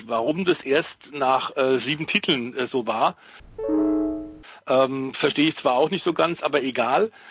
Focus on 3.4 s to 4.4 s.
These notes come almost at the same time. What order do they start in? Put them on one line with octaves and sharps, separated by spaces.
A4 C#5 D#4 G#4 E5